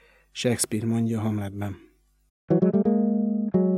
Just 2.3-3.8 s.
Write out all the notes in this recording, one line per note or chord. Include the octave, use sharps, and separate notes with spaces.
E3 F#3
F#3 G#3
G3 A3
G#3 A#3
F#3 G#3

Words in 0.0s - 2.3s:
Shakespeare mondja Hamletben.